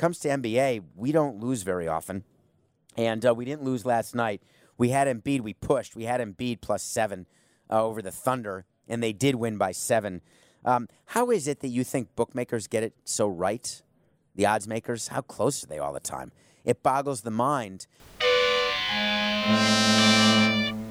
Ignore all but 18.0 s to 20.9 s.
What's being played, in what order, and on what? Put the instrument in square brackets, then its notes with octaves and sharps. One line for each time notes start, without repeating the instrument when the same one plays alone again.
[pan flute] B4 [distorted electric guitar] C5 F#5 [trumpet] D5
[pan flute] G#3 [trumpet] G#5
[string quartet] A2 [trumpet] C4
[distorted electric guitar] D5